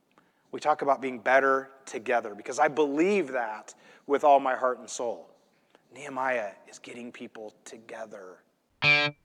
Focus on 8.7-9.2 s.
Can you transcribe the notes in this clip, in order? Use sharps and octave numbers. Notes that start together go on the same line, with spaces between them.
D3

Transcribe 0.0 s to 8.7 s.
We talk about being better together because I believe that with all my heart and soul. Nehemiah is getting people together